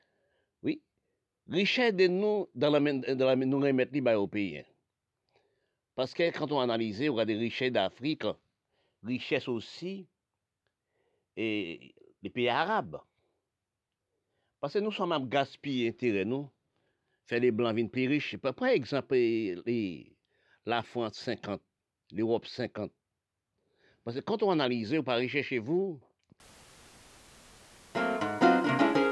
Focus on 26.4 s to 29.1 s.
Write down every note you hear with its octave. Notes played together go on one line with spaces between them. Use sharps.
F#3 A3 A#3 C4
G#2
F#3 B3 C4 D#4 F4 F#4
C3 A#3 D4
G#3 A3 C#4 D4 E4
C#4 G#4 A#4 C5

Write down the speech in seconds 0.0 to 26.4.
Oui. Richesse de nous, dans la, dans la, nous remettre les pays. Parce que quand on analyse, on regarde les richesses d'Afrique, richesse aussi, et les pays arabes. Parce que nous sommes à gaspiller intérêt, nous, faire les blancs venir plus riches. Par exemple, les, la France 50, l'Europe 50. Parce que quand on analyse, on peut aller chez vous,